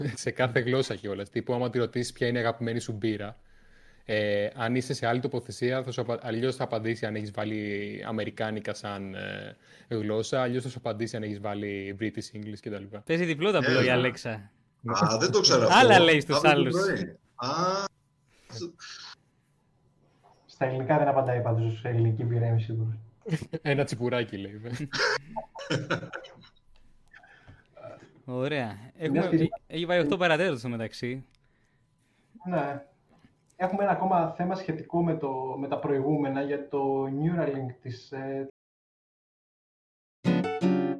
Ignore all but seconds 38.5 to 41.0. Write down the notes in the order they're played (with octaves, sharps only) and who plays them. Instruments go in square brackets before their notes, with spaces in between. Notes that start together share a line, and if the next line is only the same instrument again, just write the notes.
[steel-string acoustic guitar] C#3 F3 G#3 B3 D4
A4 F#5
C#3 F#3 D4 F4 G4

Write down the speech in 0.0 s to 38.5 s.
σε κάθε γλώσσα κιόλας. Τύπου, άμα τη ρωτήσεις ποια είναι η αγαπημένη σου μπύρα, ε, αν είσαι σε άλλη τοποθεσία, θα σου, αλλιώς θα απαντήσει αν έχεις βάλει Αμερικάνικα σαν ε, γλώσσα, αλλιώς θα σου απαντήσει αν έχεις βάλει British English κτλ. Παίζει διπλό τα πλοία, η Αλέξα. Α, δεν το ξέρω αυτό. Άλλα λέει στους άλλους. Στα ελληνικά δεν απαντάει πάντως σε ελληνική μπύρα, είμαι σίγουρος. Ένα τσιπουράκι λέει. Ωραία. Έχουμε... Έχει πάει 8 παρατέταρτο στο μεταξύ. Ναι. Έχουμε ένα ακόμα θέμα σχετικό με, το, με τα προηγούμενα για το Neuralink της, ε,